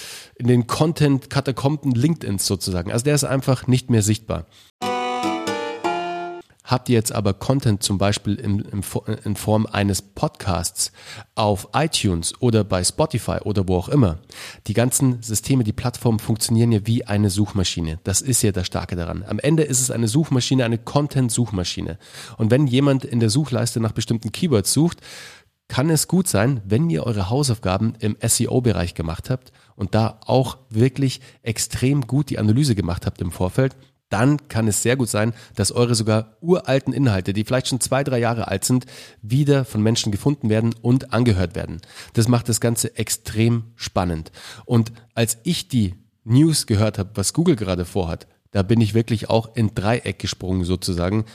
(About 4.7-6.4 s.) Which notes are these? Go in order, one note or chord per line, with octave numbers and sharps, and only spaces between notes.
B3 F#4 G4 B4
E4 A4 D5
D4 A#4 G#5
F3 F4 F5 G#5 A5